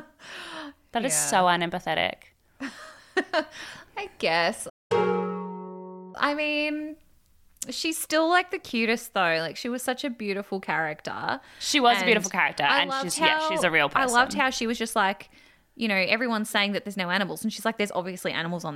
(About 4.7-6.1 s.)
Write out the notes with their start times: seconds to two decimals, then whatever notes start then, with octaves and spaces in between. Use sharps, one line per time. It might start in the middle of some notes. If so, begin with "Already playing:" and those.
4.91 F#3 G#4 A#4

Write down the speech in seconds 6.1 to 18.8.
I mean, she's still like the cutest though. Like she was such a beautiful character. She was a beautiful character, and she's yeah, she's a real person. I loved how she was just like, you know, everyone's saying that there's no animals, and she's like, "There's obviously animals on